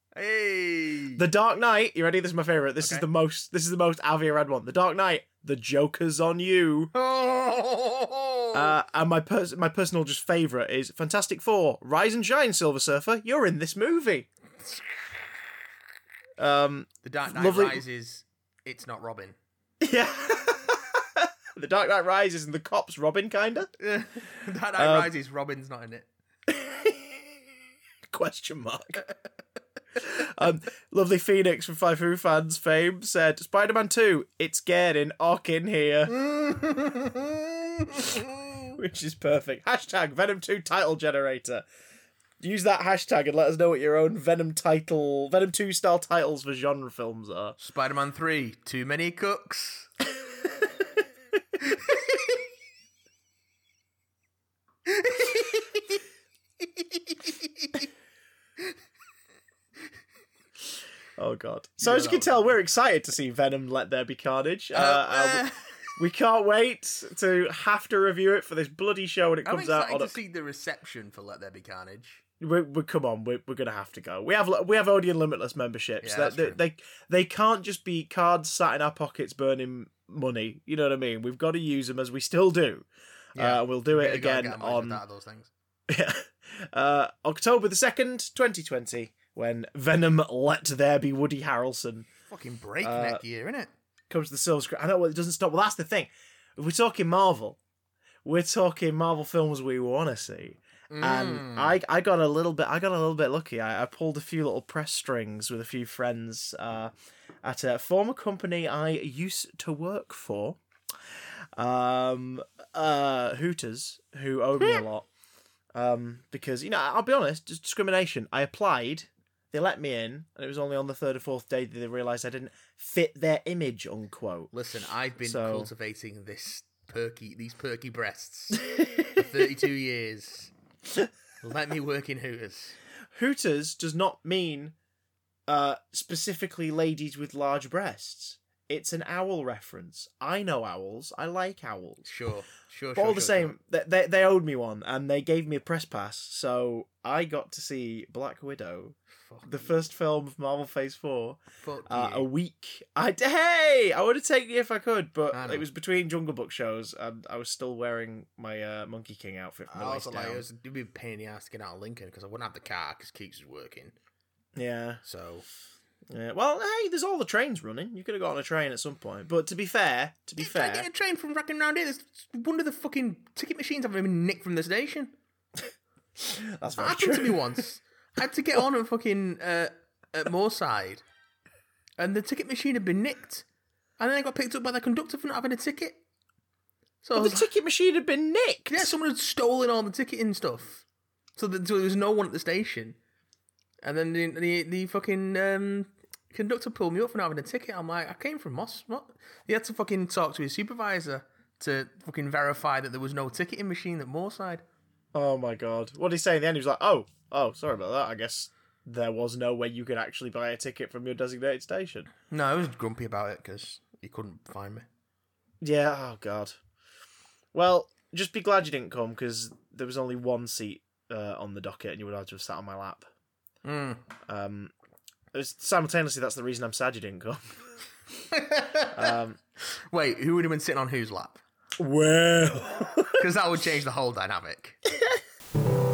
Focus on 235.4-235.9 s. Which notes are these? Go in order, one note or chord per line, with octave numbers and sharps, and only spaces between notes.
A2 D3
C3 E3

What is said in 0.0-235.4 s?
hey. The Dark Knight, you ready? This is my favourite. This is the most this is the most Avi Arad one. The Dark Knight, The Joker's on You. Oh. Uh, and my pers- my personal just favourite is Fantastic Four, Rise and Shine, Silver Surfer, you're in this movie. Um, the Dark Knight lovely- Rises. It's not Robin. Yeah. the Dark Knight Rises and the cops Robin kinda? the Dark Knight Um, Rises. Robin's not in it. Question mark. um, lovely Phoenix from Five Who fans fame said Spider-Man 2, it's getting ock in here. Which is perfect. Hashtag Venom 2 title generator. Use that hashtag and let us know what your own Venom title, Venom 2 style titles for genre films are. Spider-Man Three. Too many cooks. Oh god. So as you can tell, we're excited to see Venom Let There Be Carnage. Uh, uh, we can't wait to have to review it for this bloody show when it I'm comes out. excited On to a, see the reception for Let There Be Carnage. We we come on, we're, we're gonna have to go. We have we have Odeon Limitless memberships. Yeah, they, they they can't just be cards sat in our pockets burning money. You know what I mean? We've got to use them as we still do. Uh, we'll do it Really again get a mileage with on those things. uh, October the second, twenty twenty, when Venom Let There Be Woody Harrelson Fucking breakneck year, isn't it? comes to the silver screen. I know well, it doesn't stop. Well, that's the thing. If we're talking Marvel, we're talking Marvel films we want to see. And I, I got a little bit, I got a little bit lucky. I, I pulled a few little press strings with a few friends uh, at a former company I used to work for, um, uh, Hooters, who owed me a lot. Um, because you know, I'll be honest, just discrimination. I applied, they let me in, and it was only on the third or fourth day that they realised I didn't fit their image, unquote. Listen, I've been So- cultivating this perky, these perky breasts for 32 years. Let me work in Hooters. Hooters does not mean uh, specifically ladies with large breasts. It's an owl reference. I know owls. I like owls. Sure, sure, But sure. all the sure, same, they, they they owed me one, and they gave me a press pass, so I got to see Black Widow. Fuck, the first film of Marvel Phase Four, uh, you. a week. I hey, I would have taken it if I could, but I it was between Jungle Book shows, and I was still wearing my uh, Monkey King outfit from the I also like down. it was it'd be a pain in the ass to get out of Lincoln because I wouldn't have the car because Keeks was working. Yeah, So yeah. Well, hey, there's all the trains running. You could have got on a train at some point. But to be fair, to be I fair, get a train from racking around here. There's one of the fucking ticket machines I've been nicked from the station. that's That very happened to me once. I had to get on at fucking uh, at Moorside, and the ticket machine had been nicked, and then I got picked up by the conductor for not having a ticket. So I The like, ticket machine had been nicked. yeah, someone had stolen all the ticketing stuff, so, that, so there was no one at the station. And then the the, the fucking um, conductor pulled me up for not having a ticket. I'm like, I came from Moss. What? He had to fucking talk to his supervisor to fucking verify that there was no ticketing machine at Moorside. Oh my god. What did he say in the end? He was like, "Oh, oh, sorry about that. I guess there was no way you could actually buy a ticket from your designated station. No, I was grumpy about it because he couldn't find me. Yeah. Oh God. Well, just be glad you didn't come because there was only one seat uh, on the docket, and you would have to have sat on my lap. Mm. Um, was, simultaneously, that's the reason I'm sad you didn't come. um, Wait, who would have been sitting on whose lap? well, Because that would change the whole dynamic.